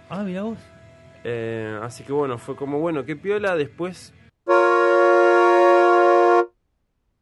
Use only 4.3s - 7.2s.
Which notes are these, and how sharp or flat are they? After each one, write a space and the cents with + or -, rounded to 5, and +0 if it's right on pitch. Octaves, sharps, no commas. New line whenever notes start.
F4 +15 A#4 +0 C#5 +10